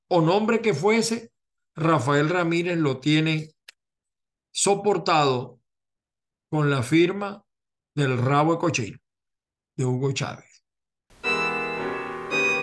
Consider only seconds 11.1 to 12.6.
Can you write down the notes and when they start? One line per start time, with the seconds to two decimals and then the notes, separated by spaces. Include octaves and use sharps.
11.24 E3 G#3 B3 G4 A#4 E6
11.77 B2 G#3 C#4 G4
12.31 D#3 A#3 C#4 G4 B4 D#6